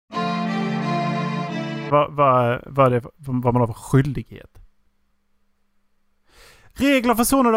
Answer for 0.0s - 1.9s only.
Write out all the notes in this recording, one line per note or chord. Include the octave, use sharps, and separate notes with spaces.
D3 F3 A3 F4
G4
F4
D3 A3 E4